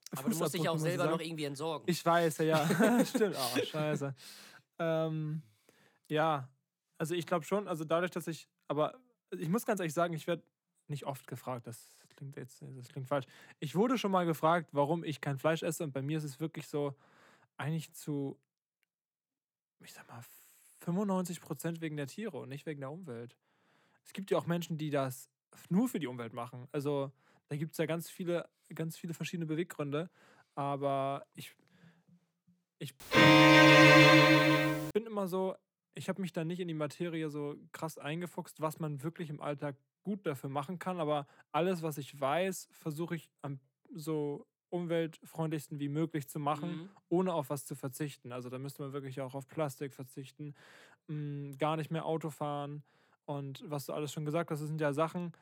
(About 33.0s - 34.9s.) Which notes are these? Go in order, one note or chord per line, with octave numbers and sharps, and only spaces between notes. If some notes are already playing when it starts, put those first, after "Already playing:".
D3 D#4 C5 D5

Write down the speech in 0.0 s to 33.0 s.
Aber du musst dich auch selber noch irgendwie entsorgen. Ich weiß, ja, ja. Stimmt. Oh, scheiße. Ähm, ja, also ich glaube schon, also dadurch, dass ich, aber ich muss ganz ehrlich sagen, ich werde nicht oft gefragt, das klingt jetzt, das klingt falsch. Ich wurde schon mal gefragt, warum ich kein Fleisch esse und bei mir ist es wirklich so, eigentlich zu, ich sag mal, 95 Prozent wegen der Tiere und nicht wegen der Umwelt. Es gibt ja auch Menschen, die das nur für die Umwelt machen. Also da gibt es ja ganz viele, ganz viele verschiedene Beweggründe. Aber ich, ich